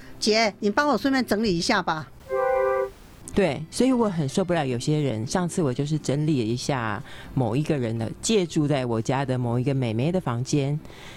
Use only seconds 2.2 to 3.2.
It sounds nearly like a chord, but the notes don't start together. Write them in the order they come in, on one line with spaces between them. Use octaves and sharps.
C5 G4 B4